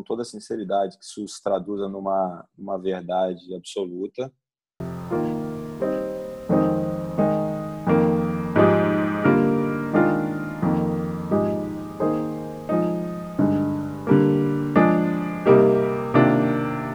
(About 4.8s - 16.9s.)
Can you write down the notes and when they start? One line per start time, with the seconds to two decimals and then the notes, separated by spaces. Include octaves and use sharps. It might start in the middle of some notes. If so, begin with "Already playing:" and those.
Already playing: F2 C3 F3
5.10 D#3 A#3 F4
5.80 G3 C4 D#4
6.49 F2 D#3 G#3 C4 D#4
7.18 D#3 G#3 D#4
7.87 F2 D#3 A#3
8.56 G#2 F3 G#3 D#4 G4
9.24 D3 G3 A#3 F4 A#4
9.93 D#3 G#3 D4 F4 A#4
10.62 F2 D#3 A#3
11.31 G#2 F3 G#3 D#4 G4
12.00 D#3 A#3 D#4 G#4 C5
12.69 F3 G#3 D#4
13.39 G2 D3 G#3 D#4
14.07 D3 G3 A#3
14.76 F3 G#3 D4 G#4
15.46 C3 G3 A#3 D#4 G4
16.14 C3 D#3 A#3 D4 F4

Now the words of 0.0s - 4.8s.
toda sinceridade, que isso se traduza numa, numa verdade absoluta